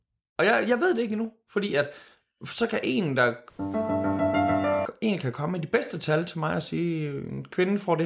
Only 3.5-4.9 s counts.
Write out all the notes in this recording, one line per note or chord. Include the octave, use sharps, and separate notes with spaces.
G2
A3 E5
G2 E5
G2
G2 E5
G2 F5
G2 E5
D5